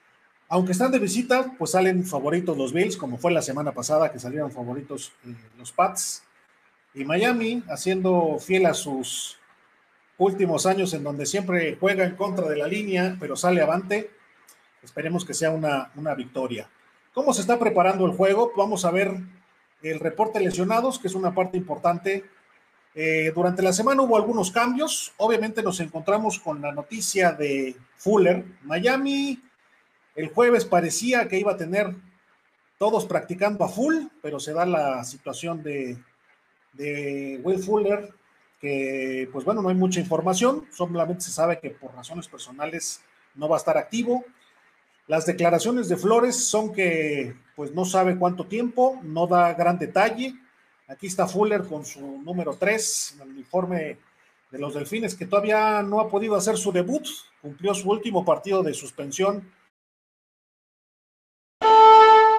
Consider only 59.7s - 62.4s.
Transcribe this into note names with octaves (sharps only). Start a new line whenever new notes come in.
A4